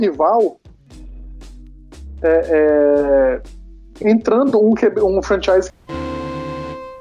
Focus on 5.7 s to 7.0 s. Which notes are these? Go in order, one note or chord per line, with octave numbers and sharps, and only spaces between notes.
D#2 D3 C4 E4 C5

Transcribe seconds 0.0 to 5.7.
rival é, é, entrando um, QB, um franchise